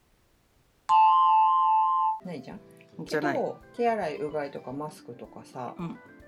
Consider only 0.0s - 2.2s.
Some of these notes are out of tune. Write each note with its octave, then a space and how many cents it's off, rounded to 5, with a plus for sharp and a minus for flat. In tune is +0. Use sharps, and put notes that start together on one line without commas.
A5 -10 C6 +0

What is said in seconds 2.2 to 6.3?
ないじゃん。じゃない。手洗いうがいとかマスクとかさ、うん。